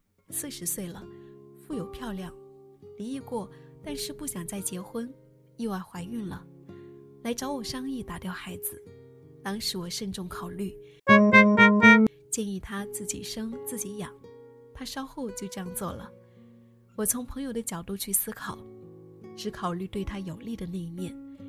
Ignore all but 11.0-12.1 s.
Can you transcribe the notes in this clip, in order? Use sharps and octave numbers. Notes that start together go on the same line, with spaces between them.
G#3 C#5
G#3 C5
G#3 A#4
A3 A#4